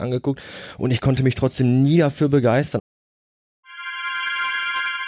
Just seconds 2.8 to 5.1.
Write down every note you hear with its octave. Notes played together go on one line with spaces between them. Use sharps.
C6 F6 G6 G#6 C7 D7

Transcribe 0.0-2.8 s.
angeguckt und ich konnte mich trotzdem nie dafür begeistern.